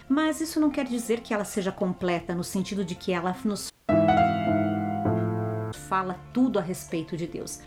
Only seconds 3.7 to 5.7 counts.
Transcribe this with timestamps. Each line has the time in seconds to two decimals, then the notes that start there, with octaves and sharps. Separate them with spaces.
3.89 G#2 E3 E5
4.08 F#5
4.17 F5
4.47 G#2 E3
5.05 A2 F3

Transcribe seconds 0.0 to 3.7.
Mas isso não quer dizer que ela seja completa no sentido de que ela nos